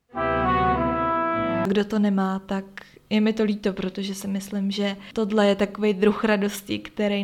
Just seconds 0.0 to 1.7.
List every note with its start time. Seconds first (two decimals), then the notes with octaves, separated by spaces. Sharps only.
0.14 D2 C3 F#3 B3 E4 G4
0.44 F#4
0.75 E4
1.34 A1 A2 F#3 B3 D4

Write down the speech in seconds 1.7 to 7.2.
kdo to nemá, tak je mi to líto, protože si myslím, že tohle je takový druh radosti, který